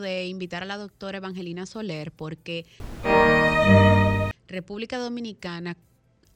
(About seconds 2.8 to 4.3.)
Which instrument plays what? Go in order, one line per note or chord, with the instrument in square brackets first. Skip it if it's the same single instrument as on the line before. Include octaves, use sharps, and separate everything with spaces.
[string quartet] D#3 G3 A#3 [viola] D#5
[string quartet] G2 D#3 A#3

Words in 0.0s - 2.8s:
de invitar a la doctora Evangelina Soler porque